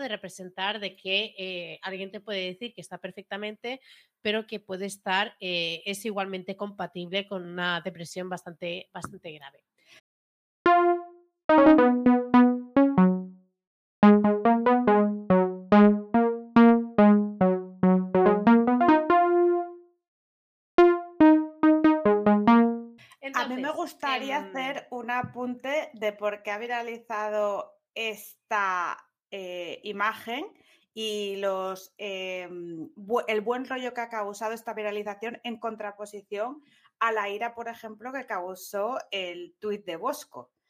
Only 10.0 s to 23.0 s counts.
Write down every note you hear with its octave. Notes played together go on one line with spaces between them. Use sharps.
F4
D#4
C#4
D#4
B3
B3
B3
C#4
F#3
G#3
G#3
A#3
B3
G#3
F#3
G#3
A#3
A#3
G#3
F#3
F#3
F#3
G#3
A#3
B3
F4
D#4
F4
F4
D#4
D#4
D#4
G#3
G#3
A#3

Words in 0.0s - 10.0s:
de representar de que eh, alguien te puede decir que está perfectamente, pero que puede estar, eh, es igualmente compatible con una depresión bastante, bastante grave.